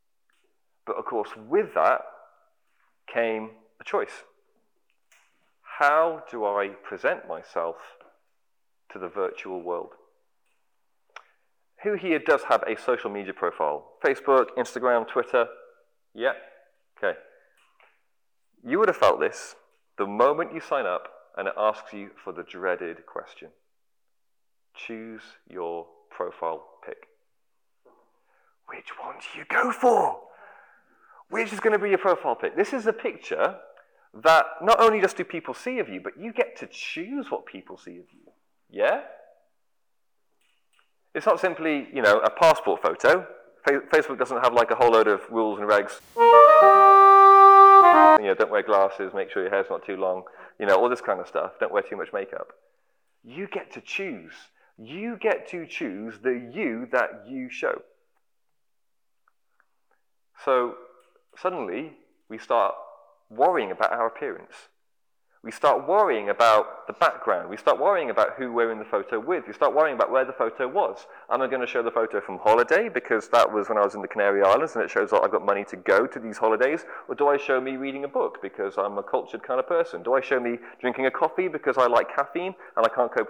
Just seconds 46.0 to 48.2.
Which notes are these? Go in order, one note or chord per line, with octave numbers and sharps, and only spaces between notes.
A#4
D5
D#5
G4
F4
D#4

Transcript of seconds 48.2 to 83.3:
You know, don't wear glasses, make sure your hair's not too long, you know, all this kind of stuff. Don't wear too much makeup. You get to choose. You get to choose the you that you show. So suddenly we start worrying about our appearance. We start worrying about the background. We start worrying about who we're in the photo with. We start worrying about where the photo was. Am I going to show the photo from holiday because that was when I was in the Canary Islands and it shows that I've got money to go to these holidays? Or do I show me reading a book because I'm a cultured kind of person? Do I show me drinking a coffee because I like caffeine and I can't cope